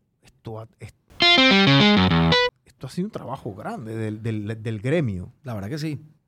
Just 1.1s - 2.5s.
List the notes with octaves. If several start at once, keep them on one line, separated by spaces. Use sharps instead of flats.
F4
C4
G3
C#3
G#3
F#2
E2
B4